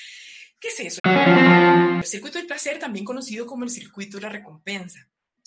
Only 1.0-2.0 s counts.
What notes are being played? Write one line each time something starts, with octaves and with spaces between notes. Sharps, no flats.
F#3
C#4
F3
C4
F3